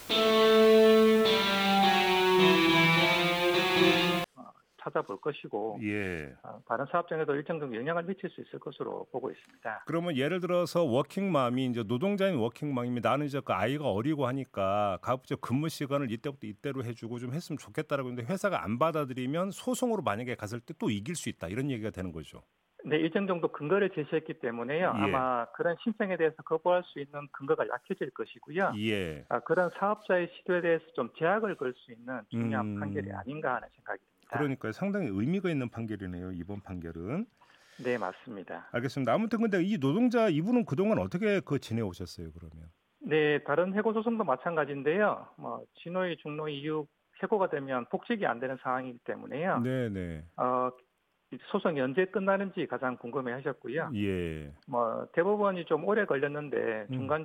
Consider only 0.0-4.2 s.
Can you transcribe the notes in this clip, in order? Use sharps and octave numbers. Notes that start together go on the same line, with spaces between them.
A3
G3
F#3
E3
E3
F3
F#3
E3
F3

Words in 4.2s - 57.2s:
어, 찾아볼 것이고 예. 어, 다른 사업장에도 일정 정도 영향을 미칠 수 있을 것으로 보고 있습니다. 그러면 예를 들어서 워킹맘이 이제 노동자인 워킹맘이 나는 이제 그 아이가 어리고 하니까 가급적 근무 시간을 이때부터 이때로 해주고 좀 했으면 좋겠다라고 했는데 회사가 안 받아들이면 소송으로 만약에 갔을 때또 이길 수 있다 이런 얘기가 되는 거죠. 네, 일정 정도 근거를 제시했기 때문에요. 예. 아마 그런 신청에 대해서 거부할 수 있는 근거가 약해질 것이고요. 예. 아, 그런 사업자의 시도에 대해서 좀 제약을 걸수 있는 중요한 음. 판결이 아닌가 하는 생각이 그러니까요. 상당히 의미가 있는 판결이네요. 이번 판결은. 네, 맞습니다. 알겠습니다. 아무튼 근데 이 노동자 이분은 그동안 어떻게 그 지내오셨어요, 그러면? 네, 다른 해고 소송도 마찬가지인데요. 뭐 진호의 중노 이후 해고가 되면 복직이 안 되는 상황이기 때문에요. 네, 네. 어, 소송이 언제 끝나는지 가장 궁금해 하셨고요. 예. 뭐 대법원이 좀 오래 걸렸는데 음. 중간